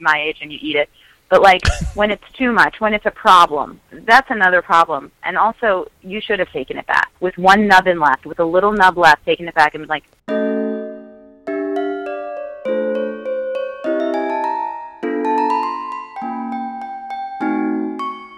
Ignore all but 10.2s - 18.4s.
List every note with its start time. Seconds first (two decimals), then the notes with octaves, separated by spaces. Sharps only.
10.28 A3 C#4 F#4 A4 D#5
11.47 D4 G4 E5
11.76 F5
12.06 D5
12.37 C#5
12.65 A3 D4 F4 A4 C5
12.95 C#5
13.26 C5
13.55 C#5
13.84 C4 E4 G4 D#5
14.00 E5
14.14 G#5
14.30 A5
14.44 A#5
15.03 B3 D4 F4 A4
15.25 A5
15.38 A#5
15.50 B5
15.63 C6
15.92 B5
16.16 G5
16.22 A#3 C#4 F4 G#5
16.52 G5
16.82 G5
17.10 G5
17.40 A3 C4 D#4 F#4 G#5
17.99 C#6